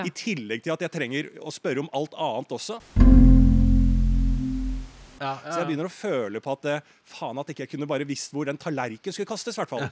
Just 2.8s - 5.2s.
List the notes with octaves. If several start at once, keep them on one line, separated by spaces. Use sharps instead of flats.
F1 C4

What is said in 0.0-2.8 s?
I tillegg til at jeg trenger å spørre om alt annet også.